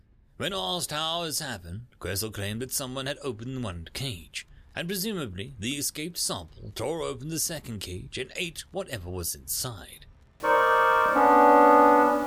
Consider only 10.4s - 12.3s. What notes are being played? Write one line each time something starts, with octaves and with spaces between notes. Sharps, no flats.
D#4 A#4 C5 D5 C#6
B3 C#4 D4